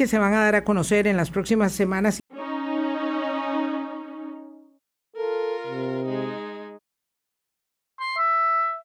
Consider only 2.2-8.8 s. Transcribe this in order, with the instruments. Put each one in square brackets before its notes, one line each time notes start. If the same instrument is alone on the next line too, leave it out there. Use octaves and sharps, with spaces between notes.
[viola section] C#4 D#4
[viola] F4 A#4 [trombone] A4
[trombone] C3
[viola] G#3 D#4
[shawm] C6
E5